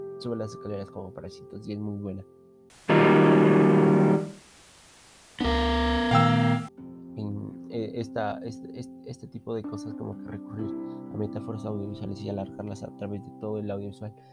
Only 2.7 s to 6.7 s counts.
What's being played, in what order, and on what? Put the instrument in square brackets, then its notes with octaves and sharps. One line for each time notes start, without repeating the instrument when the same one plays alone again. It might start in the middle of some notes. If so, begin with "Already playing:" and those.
[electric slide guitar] D#3 F#3 G3 A#3 D#4 F4
[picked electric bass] C#2 D4 [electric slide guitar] B3 A#4
[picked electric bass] A#2 D#3 A3 [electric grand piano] F5 G5 E6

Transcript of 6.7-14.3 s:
en eh, esta, este, este, tipo de cosas como que recurrir a metáforas audiovisuales y alargarlas a través de todo el audiovisual